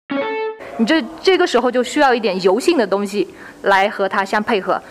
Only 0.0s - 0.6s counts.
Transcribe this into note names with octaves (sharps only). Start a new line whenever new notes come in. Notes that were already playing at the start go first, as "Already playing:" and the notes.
C#4
C#5
A4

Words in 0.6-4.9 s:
你这这个时候就需要一点油性的东西来和它相配合。